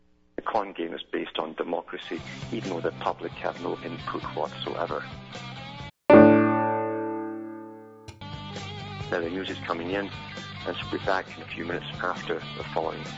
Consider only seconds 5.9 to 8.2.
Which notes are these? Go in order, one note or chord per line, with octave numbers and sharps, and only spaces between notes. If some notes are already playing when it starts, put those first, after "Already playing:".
A2 D4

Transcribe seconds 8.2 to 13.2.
Now the news is coming in, and we'll be back in a few minutes after the following